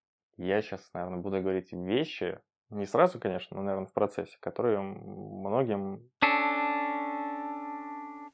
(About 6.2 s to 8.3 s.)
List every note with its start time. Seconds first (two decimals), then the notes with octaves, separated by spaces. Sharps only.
6.22 C#4 D4 A4